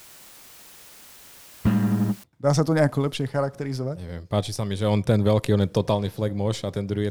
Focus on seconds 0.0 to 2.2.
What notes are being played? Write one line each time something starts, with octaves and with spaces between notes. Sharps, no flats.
A2 G3 G#3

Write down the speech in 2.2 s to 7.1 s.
Dá sa to nejako lepšie charakterizovať? Neviem, páči sa mi, že on ten veľký, on je totálny flagmoš a ten druhý